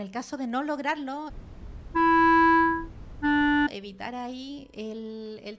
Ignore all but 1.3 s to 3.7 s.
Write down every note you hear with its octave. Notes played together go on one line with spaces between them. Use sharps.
E4
D4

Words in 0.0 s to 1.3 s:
el caso de no lograrlo,